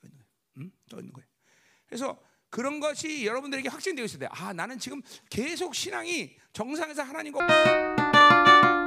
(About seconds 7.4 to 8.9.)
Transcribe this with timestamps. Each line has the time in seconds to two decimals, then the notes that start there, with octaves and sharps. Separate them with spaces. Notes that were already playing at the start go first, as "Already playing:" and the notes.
Already playing: F4
7.48 D#4 D#5
7.65 F#4
7.98 D4
8.13 D4 D5
8.30 F4
8.45 F#4 D5
8.63 F4